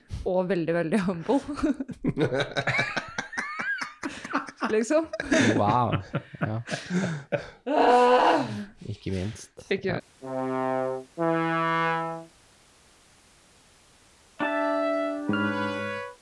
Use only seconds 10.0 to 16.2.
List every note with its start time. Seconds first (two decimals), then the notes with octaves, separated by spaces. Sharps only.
10.23 C3
11.19 E3
14.40 D4 G4 E5 A5
15.29 G#2 B4 C#5 F6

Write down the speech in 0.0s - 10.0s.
og veldig, veldig humble. liksom. Wow. Ja. Ikke minst. Ikke